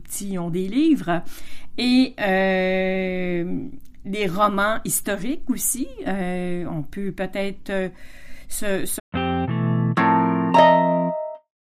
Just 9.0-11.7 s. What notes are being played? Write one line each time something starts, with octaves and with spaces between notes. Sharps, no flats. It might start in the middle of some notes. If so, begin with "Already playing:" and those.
F2 C4 G4
B2 E3 A3
A2 F3 C4 A#4
D#5 E5 A#5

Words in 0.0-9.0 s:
petits ont des livres et des romans historiques aussi. on peut peut-être se,